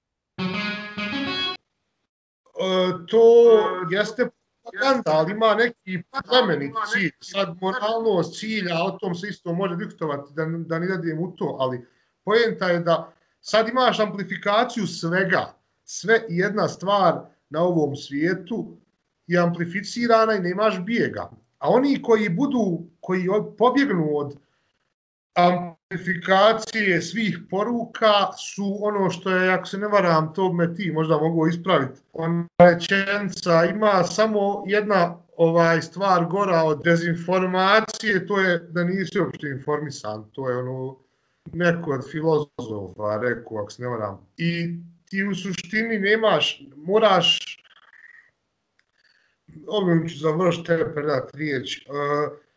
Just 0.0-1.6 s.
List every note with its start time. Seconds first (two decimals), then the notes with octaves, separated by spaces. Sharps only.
0.39 F#3
0.54 G#3
0.98 G#3
1.12 C#4
1.27 F#4